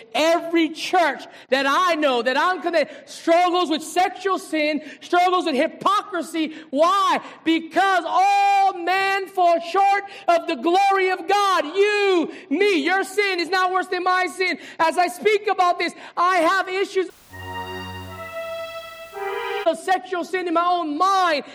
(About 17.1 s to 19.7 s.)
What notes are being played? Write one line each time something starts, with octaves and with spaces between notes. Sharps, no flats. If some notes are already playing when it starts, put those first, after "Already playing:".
F#2 A#5
E5
G4 G#4 A#4 G5 B5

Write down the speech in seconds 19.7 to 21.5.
of sexual sin in my own mind,